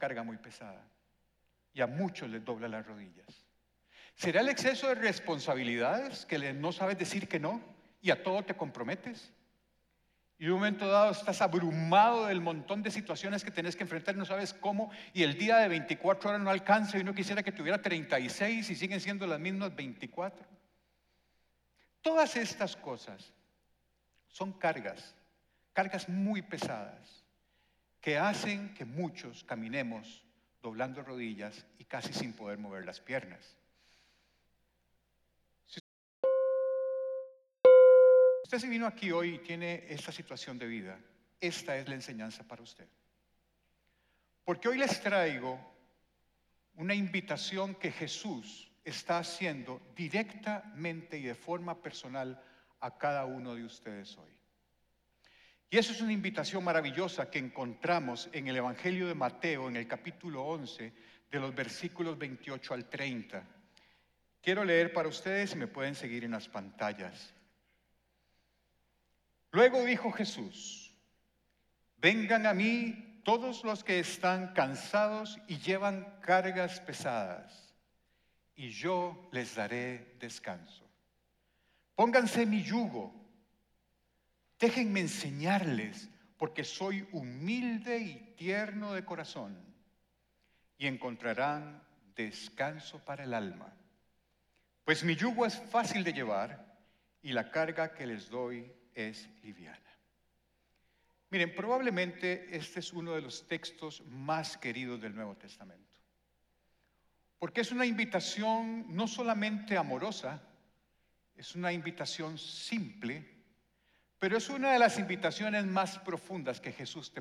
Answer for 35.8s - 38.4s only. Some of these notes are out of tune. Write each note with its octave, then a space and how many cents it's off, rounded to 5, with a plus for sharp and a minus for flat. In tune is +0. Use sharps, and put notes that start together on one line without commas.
C5 +10
C5 -35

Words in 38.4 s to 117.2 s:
usted se vino aquí hoy y tiene esta situación de vida, esta es la enseñanza para usted. Porque hoy les traigo una invitación que Jesús está haciendo directamente y de forma personal a cada uno de ustedes hoy. Y eso es una invitación maravillosa que encontramos en el Evangelio de Mateo, en el capítulo 11, de los versículos 28 al 30. Quiero leer para ustedes y me pueden seguir en las pantallas. Luego dijo Jesús, vengan a mí todos los que están cansados y llevan cargas pesadas, y yo les daré descanso. Pónganse mi yugo, déjenme enseñarles, porque soy humilde y tierno de corazón, y encontrarán descanso para el alma. Pues mi yugo es fácil de llevar y la carga que les doy es liviana. Miren, probablemente este es uno de los textos más queridos del Nuevo Testamento. Porque es una invitación no solamente amorosa, es una invitación simple, pero es una de las invitaciones más profundas que Jesús te